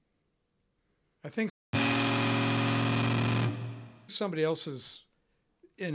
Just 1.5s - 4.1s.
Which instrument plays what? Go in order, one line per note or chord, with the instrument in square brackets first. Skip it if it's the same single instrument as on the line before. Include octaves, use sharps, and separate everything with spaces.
[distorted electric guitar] A#2 C#4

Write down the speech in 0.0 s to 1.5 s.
I think